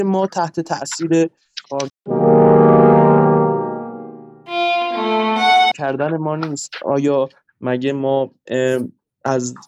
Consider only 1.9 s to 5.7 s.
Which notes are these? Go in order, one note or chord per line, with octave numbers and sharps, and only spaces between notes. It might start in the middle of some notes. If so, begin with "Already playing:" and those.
B2 D#3 F#3 G#3 A#3 G4
F4
A3
F#5